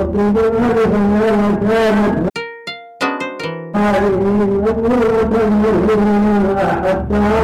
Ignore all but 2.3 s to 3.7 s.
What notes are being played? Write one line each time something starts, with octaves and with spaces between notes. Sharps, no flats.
A#4
F5
G#3 B3 C#4 D4 F#4
C5
E3 A#4